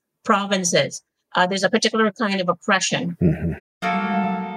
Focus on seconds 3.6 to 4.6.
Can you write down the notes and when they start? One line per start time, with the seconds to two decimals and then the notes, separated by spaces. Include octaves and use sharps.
3.82 F#3 A#3 D#4 F#4 A4
3.93 G3
4.04 G#3
4.14 G3
4.24 F#3